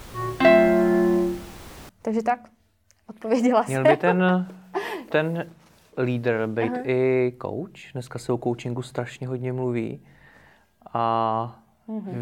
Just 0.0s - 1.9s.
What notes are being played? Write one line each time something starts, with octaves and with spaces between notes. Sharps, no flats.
A#2 D3 F#4
F#3 A3 C4 F4 E5